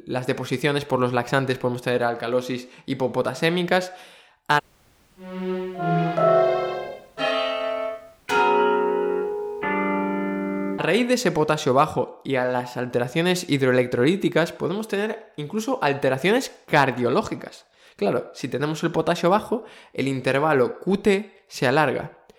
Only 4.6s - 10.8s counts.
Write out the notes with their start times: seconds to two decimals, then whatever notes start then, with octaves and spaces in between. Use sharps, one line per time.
5.16 F#3
5.76 E3 F4 G#4
6.17 C#2 F#4 C5 E5
7.17 A3 C4 D#5 E5
8.29 F#3 B3 C#4 G#4 A#4 B4
9.63 F3 G3 D4